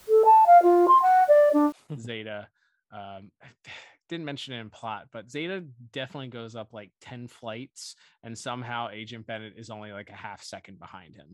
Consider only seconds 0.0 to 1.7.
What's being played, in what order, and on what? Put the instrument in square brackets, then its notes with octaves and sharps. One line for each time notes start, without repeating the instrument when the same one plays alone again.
[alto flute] A4
A5
F5
F4
C6
F#5
D5
D4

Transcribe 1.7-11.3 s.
Zeta um, didn't mention it in plot, but Zeta definitely goes up like 10 flights, and somehow Agent Bennett is only like a half second behind him.